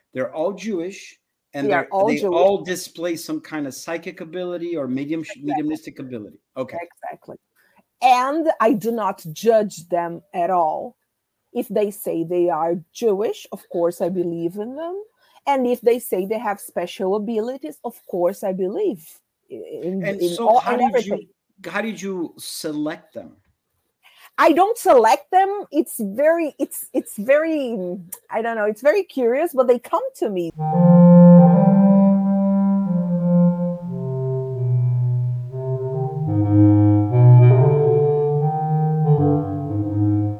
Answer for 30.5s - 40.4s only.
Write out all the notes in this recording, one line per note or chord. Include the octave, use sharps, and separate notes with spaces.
D#3
F3
D#3
F3
G3
G3
F3
F3
F3
F3
C3
B2
C3
C3
D#3
G#2
G#2
B2
B2
C3
D3
D#3
D3
G2
G#2
G#2